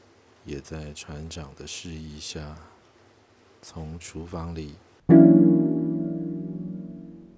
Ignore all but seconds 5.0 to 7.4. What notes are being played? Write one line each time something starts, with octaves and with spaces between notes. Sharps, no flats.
E3 F#3 A#3 C#4 D4 E4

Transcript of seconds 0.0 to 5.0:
也在船长的示意下，从厨房里